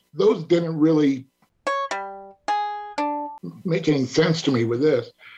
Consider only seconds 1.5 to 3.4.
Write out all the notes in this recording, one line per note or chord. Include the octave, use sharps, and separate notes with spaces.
C#5
G3
G#4
D4